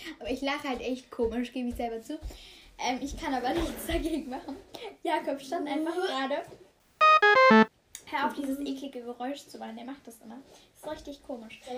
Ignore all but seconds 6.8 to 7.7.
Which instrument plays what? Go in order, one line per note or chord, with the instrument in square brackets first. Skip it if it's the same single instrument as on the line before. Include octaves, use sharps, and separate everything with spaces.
[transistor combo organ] D#5
G#4
C5
A3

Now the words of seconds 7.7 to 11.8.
Hör auf, dieses eklige Geräusch zu machen. Der macht das immer. Das ist richtig komisch.